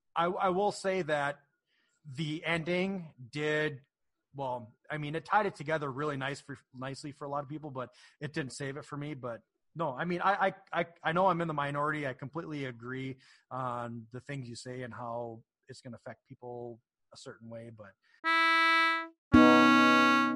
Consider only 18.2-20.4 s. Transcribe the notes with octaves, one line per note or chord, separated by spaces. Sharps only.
E4
B3 C#4 D#4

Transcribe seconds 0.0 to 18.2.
I I will say that the ending did well i mean it tied it together really nice for nicely for a lot of people but it didn't save it for me but no i mean i i i, I know i'm in the minority i completely agree on the things you say and how it's going to affect people a certain way but